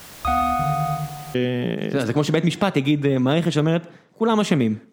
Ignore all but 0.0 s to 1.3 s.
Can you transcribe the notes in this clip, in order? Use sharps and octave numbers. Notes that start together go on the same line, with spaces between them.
D2 B3 F5 F#5 D#6
D3 D#3